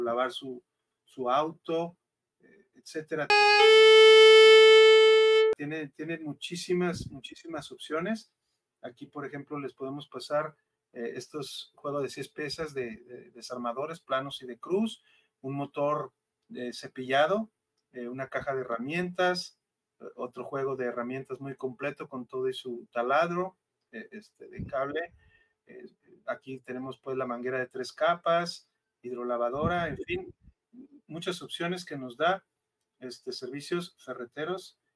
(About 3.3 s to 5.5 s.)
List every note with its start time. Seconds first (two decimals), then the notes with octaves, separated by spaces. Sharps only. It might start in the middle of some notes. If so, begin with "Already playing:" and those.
Already playing: G#4
3.59 A4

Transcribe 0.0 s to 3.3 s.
lavar su, su auto, etcétera.